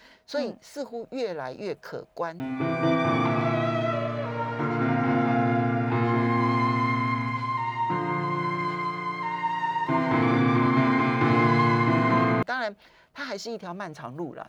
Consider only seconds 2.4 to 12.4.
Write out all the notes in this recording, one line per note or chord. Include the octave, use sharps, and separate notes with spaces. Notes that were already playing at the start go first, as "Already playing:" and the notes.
Already playing: C3
C3 E3 D6
C3 E3
A#2 D3
E5
D5
A#4
A#2 D3 F5
C3
A#2
A#2
A#2 C6
C3
C6
A#5
D3 F3 C6
A#5
C3 E3 C6
A#2 D3
D6
C3
A#2 C6
C3
C3
A#2 D3 C6
C3 E3 C6
F3 A3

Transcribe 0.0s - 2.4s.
所以似乎越来越可观。